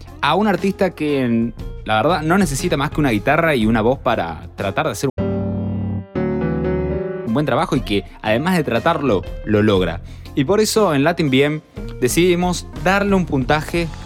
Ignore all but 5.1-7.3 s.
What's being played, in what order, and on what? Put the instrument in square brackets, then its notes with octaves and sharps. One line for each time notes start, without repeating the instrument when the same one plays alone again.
[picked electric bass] G2 F#3 A3 C4 [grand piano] G3
[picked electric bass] D2 D3 A3 C4 [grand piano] F#3
[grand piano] E3
F#3
G3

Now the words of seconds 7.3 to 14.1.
un buen trabajo y que además de tratarlo lo logra. Y por eso en Latin BM decidimos darle un puntaje